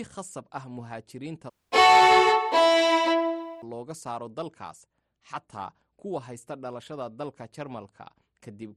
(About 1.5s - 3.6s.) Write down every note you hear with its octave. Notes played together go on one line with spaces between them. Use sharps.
F#4 A4
E4